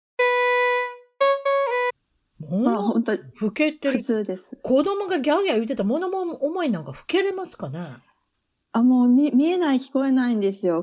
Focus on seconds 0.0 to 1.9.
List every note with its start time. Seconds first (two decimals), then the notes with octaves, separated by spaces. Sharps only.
0.20 B4
1.21 C#5
1.46 C#5
1.67 A#4
1.71 B4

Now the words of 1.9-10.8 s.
まあも本当う、老けて普る。通です。子供がギャーギャー言ってた物も思いなんか老けれますかね？あ、もう見見えない聞こえないんですよ。